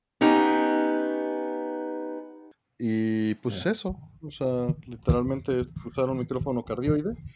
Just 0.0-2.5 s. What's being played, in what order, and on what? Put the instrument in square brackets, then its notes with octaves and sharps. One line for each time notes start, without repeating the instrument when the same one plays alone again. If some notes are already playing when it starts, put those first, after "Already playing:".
[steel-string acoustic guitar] B3 C#4 D#4 G4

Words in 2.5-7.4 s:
Y pues eso, o sea, literalmente es usar un micrófono cardioide